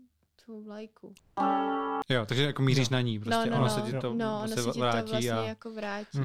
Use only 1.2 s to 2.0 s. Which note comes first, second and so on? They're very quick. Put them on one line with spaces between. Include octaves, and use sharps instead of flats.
G3 C#4 A4